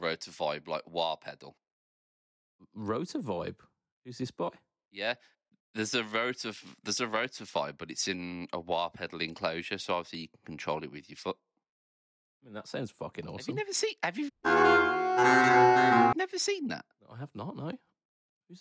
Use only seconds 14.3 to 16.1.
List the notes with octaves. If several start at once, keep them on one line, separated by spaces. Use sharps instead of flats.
E2 F4
F#4
F4
F#4
B2
C3
C3
B2
C3
A#2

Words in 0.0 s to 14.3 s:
rotor vibe like wah pedal. Rotor Vibe. Who's this by? Yeah. There's a rotor, there's a rotor vibe, but it's in a wah pedal enclosure, so obviously you can control it with your foot. I mean, that sounds fucking awesome. Have you never seen? Have you